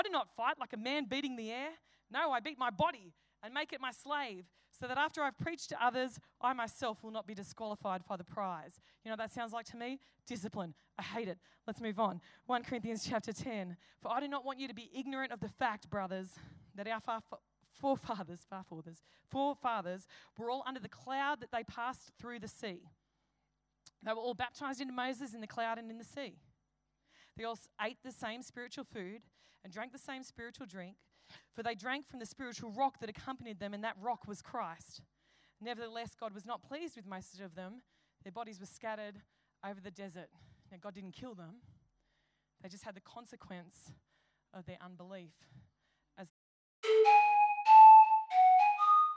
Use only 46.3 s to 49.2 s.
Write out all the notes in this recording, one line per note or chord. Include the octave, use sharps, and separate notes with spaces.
A4
G#5
A5
F#5
G#5
D#6